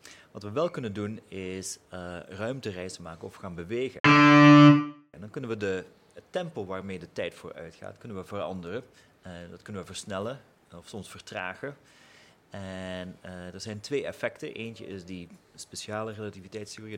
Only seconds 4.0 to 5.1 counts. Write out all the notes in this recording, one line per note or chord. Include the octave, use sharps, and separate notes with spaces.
D3